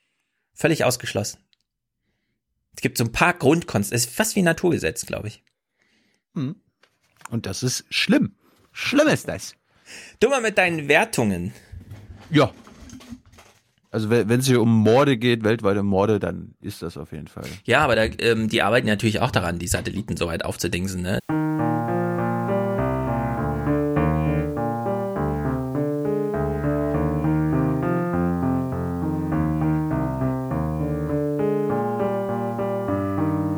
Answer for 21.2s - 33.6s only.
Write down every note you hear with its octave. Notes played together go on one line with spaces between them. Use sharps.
D#3
A#2
F3
A#2
G3
C2
A#2
D2
D3
D#2
D3
A#2
G3
D2
C3
D3
G#3
D2
D3
D#2
D#3
C3
F3
F2
C3
F2
D#3
D#2
D#3
C2
C3
D#2
D3
D3
G#3
A#2
G3
A#2
G3
G2
D#3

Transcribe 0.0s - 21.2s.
Völlig ausgeschlossen. Es gibt so ein paar Grundkonst. Es ist fast wie ein Naturgesetz, glaube ich. Hm. Und das ist schlimm. Schlimm ist das. Du mal mit deinen Wertungen. Ja. Also wenn es hier um Morde geht, weltweite Morde, dann ist das auf jeden Fall. Ja, aber da, ähm, die arbeiten natürlich auch daran, die Satelliten so weit aufzudingsen, ne?